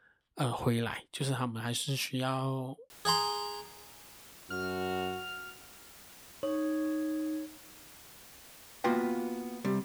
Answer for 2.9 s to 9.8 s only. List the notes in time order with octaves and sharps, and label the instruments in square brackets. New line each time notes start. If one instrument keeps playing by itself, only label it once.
[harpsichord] G#4 F#5 A#5 C6
[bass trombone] F#2 [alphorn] F#4 [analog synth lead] F6
[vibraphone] D#4 [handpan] C#5
[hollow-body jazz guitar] A#3 B3 F4 F#4 B4 G5
C3 G3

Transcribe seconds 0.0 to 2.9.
呃回来，就是他们还是需要